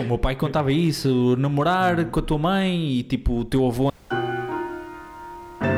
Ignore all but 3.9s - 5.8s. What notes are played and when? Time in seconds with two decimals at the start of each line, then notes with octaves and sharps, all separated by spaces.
4.10 B2 F4 G5 F#6
4.49 D#4 F4
5.61 G1 C2 A#3 C5 A6 E7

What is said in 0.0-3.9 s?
o meu pai contava isso, namorar com a tua mãe e tipo o teu avô